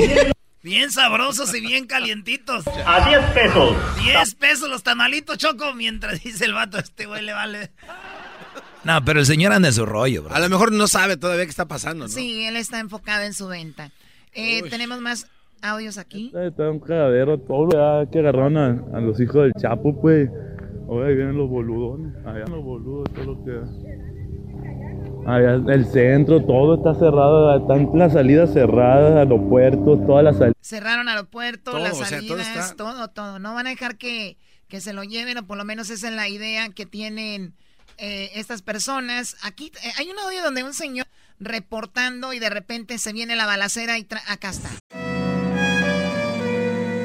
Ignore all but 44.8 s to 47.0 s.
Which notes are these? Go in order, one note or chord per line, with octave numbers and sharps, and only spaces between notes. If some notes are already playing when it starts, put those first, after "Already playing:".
F2 C#3 F#3 B3 E5
G#5
D5
A2 F#3 A#3 D5
B4